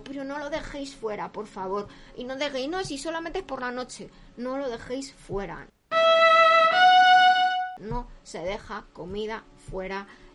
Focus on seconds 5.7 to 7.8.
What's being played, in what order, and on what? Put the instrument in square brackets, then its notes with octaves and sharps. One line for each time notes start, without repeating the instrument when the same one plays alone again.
[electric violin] E5
F#5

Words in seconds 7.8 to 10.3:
No se deja comida fuera